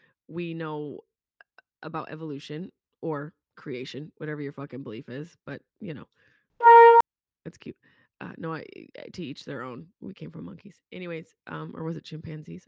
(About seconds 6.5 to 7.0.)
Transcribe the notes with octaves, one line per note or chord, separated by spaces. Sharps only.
A#4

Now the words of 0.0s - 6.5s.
we know about evolution or creation, whatever your fucking belief is, but you know,